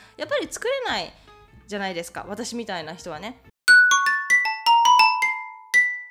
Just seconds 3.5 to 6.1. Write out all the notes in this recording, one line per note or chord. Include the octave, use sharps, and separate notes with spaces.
F#6
C#6
A6
B6
A5
A#5
B5
A5
C7
B6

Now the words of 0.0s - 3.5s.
やっぱり作れないじゃないですか。私みたいな人はね。